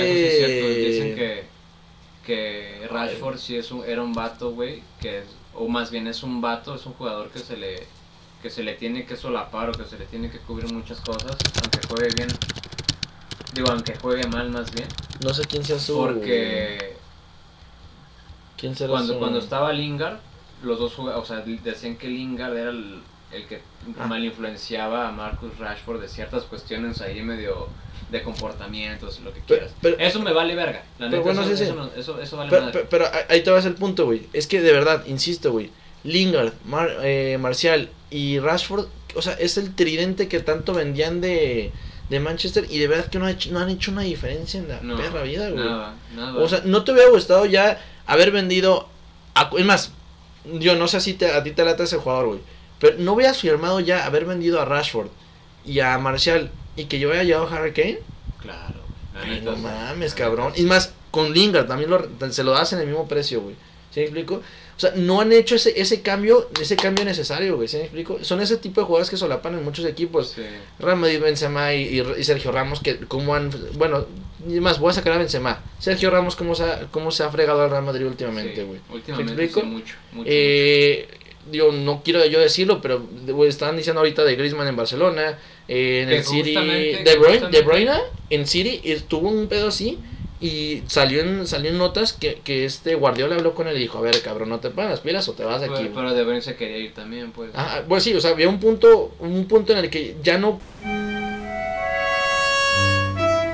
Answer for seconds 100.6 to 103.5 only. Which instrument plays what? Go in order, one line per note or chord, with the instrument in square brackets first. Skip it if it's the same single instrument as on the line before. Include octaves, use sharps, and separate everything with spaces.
[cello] G#3 G5
E5 F#5
[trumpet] C#5
[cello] G2
[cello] E4 [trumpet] E5